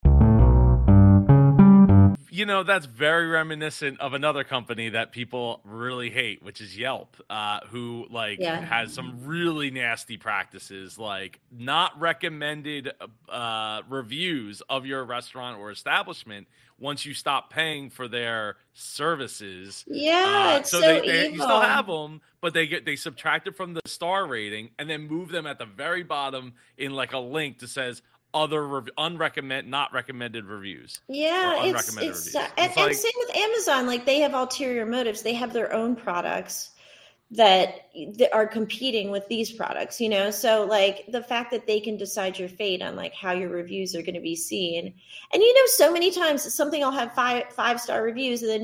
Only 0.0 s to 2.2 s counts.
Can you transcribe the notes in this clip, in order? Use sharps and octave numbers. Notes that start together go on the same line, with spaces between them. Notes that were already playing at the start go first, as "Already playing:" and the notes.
C#2
A2
B1
G2
C#3
G3
G2